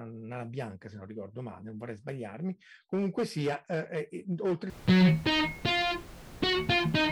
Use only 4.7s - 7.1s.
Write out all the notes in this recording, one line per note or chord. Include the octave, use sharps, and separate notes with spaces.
F#3
D#4
F4
F#4
F4
D#4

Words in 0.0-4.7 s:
nana bianca, se non ricordo male, non vorrei sbagliarmi. Comunque sia, eh, eh, oltre